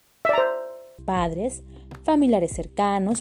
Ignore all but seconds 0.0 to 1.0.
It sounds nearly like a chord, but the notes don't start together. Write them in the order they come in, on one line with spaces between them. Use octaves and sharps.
E5 D5 A#5 C5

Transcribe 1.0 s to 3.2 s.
padres, familiares cercanos,